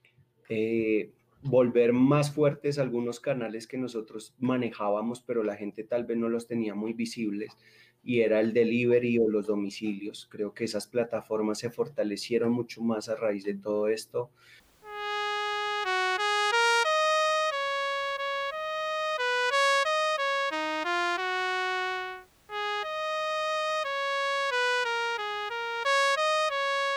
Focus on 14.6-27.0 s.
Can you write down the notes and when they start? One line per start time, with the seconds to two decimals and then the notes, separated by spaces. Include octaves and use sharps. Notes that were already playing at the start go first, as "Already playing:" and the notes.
14.85 G#4
15.85 F#4
16.18 G#4
16.52 A#4
16.85 D#5
17.52 C#5
18.18 C#5
18.52 D#5
19.18 B4
19.51 C#5
19.85 D#5
20.18 C#5
20.52 D#4
20.85 F4
21.18 F#4
22.51 G#4
22.84 D#5
23.85 C#5
24.51 B4
24.85 A#4
25.18 G#4
25.50 A#4
25.85 C#5
26.17 D#5
26.50 C#5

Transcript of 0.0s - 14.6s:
Eh, volver más fuertes algunos canales que nosotros manejábamos, pero la gente tal vez no los tenía muy visibles, y era el delivery o los domicilios. Creo que esas plataformas se fortalecieron mucho más a raíz de todo esto.